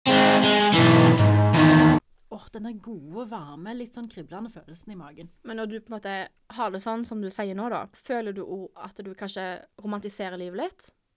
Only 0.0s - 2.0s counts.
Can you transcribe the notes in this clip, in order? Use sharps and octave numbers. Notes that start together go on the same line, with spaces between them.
G#3 C4
G#3
B1 E3
G#2
E2 D#3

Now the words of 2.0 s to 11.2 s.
Åh, den der gode, varme, litt sånn kriblende følelsen i magen. Men når du på en måte har det sånn som du sier nå, da, føler du òg at du kanskje romantiserer livet litt?